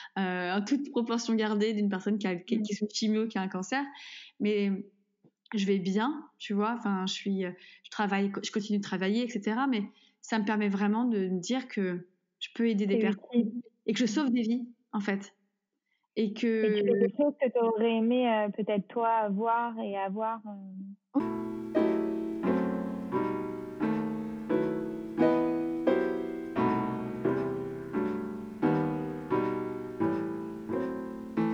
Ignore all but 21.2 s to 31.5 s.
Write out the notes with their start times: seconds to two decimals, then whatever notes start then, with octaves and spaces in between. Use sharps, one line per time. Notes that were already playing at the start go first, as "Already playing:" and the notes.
Already playing: B2 A3 E4
21.75 F#3 A3 E4 G4 D#5
22.43 F#2 F#3 A3 C4
23.12 B2 G3 D#4
23.80 D#2 D#3 A3
24.49 D#3 F#3 A3 E4 B4
25.17 E3 B3 E4 B4 D#5
25.87 F#3 B3 E4 G4 C5
26.56 C2 B2 A3 D#4 F#4
27.24 E2 C3 E3 G3
27.93 G2 F#3 A3
28.62 D#2 D#3 G3 B3
29.30 B2 G3 D#4
30.00 A2 E3 G3
30.69 A2 F#3 C4
31.37 E3 A3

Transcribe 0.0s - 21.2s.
euh, en toute proportion gardée d'une personne qui, a, qui, qui est sous chimio, qui a un cancer. Mais je vais bien, tu vois. Enfin, je suis, je travaille, je continue de travailler, etc. Mais ça me permet vraiment de me dire que je peux aider des personnes et que je sauve des vies, en fait. Et que. Et des choses que tu aurais aimé euh, peut-être toi voir et avoir. Euh...